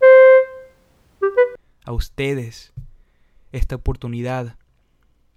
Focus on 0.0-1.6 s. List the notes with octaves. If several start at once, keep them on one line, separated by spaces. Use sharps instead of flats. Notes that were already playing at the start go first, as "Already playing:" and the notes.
C5
G4
B4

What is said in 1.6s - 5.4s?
a ustedes, esta oportunidad,